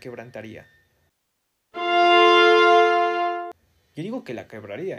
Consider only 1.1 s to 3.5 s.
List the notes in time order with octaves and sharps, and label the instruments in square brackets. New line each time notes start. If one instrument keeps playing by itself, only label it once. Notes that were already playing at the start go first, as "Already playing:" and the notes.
[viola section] F4 A4 F5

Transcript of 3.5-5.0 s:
Yo digo que la quebraría,